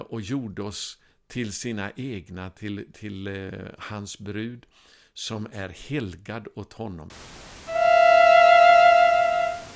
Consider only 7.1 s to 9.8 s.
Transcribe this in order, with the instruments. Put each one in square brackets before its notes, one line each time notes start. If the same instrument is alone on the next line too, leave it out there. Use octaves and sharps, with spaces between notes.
[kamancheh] E5 F5